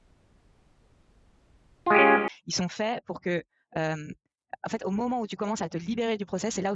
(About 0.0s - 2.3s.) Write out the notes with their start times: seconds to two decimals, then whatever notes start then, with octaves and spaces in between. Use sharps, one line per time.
1.86 F4
1.90 G#3
1.94 G4
1.98 C#4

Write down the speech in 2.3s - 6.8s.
Ils sont faits pour que, euh, en fait, au moment où tu commences à te libérer du process, c'est là où